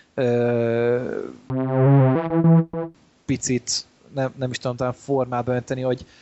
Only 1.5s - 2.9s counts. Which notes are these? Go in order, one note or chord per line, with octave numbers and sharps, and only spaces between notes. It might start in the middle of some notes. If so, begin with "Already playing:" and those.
Already playing: C3
C#3
C3
E3
E3
E3
E3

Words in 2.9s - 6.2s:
picit, nem, nem is tudom, talán formába önteni, hogy